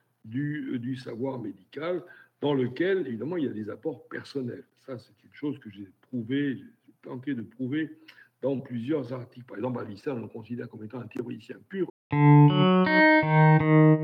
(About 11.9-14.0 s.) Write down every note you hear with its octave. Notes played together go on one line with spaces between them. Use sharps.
D3
F#3
D#4
D#3
D#3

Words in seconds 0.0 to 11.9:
du, du, savoir médical, dans lequel, évidemment, il y a des apports personnels. Ça, c'est une chose que j'ai prouvé, j'ai tenté de prouver dans plusieurs articles. Par exemple, Avicenne, on le considère comme étant un théoricien pur.